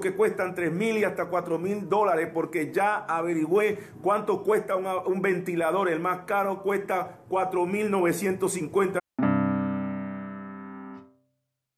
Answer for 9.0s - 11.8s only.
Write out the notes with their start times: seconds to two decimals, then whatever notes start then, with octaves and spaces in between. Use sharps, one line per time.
9.19 G2 C3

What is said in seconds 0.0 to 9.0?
que cuestan 3 mil y hasta 4 mil dólares porque ya averigüé cuánto cuesta un ventilador. El más caro cuesta 4 mil 950